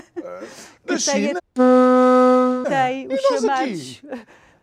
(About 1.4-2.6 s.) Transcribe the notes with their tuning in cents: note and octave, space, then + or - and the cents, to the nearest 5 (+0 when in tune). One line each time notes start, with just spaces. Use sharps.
B3 +40